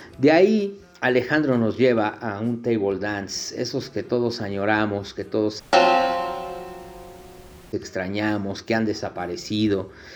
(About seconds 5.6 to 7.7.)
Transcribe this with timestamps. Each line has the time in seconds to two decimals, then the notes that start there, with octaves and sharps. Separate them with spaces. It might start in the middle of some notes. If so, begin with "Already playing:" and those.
5.73 F3 F#3 C4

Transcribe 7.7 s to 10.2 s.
extrañamos, que han desaparecido,